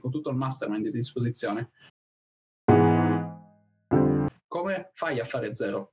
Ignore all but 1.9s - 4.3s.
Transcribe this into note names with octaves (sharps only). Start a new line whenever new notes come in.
G#2 E3 G#3 B3
F2 D3 G3 C4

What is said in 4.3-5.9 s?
come fai a fare zero?